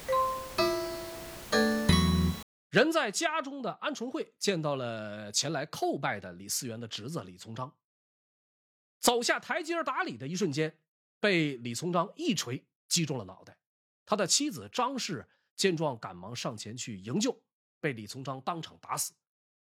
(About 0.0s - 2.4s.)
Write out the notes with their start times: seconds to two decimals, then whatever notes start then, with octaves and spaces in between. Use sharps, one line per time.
0.08 C5 C6
0.58 E4 F4
1.53 A3 D4 A4 B4
1.89 E2 F#3 B5 C#6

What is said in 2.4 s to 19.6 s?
人在家中的安重会见到了前来叩拜的李嗣源的侄子李从章，走下台阶打礼的一瞬间，被李从章一锤击中了脑袋。他的妻子张氏见状，赶忙上前去营救，被李从章当场打死。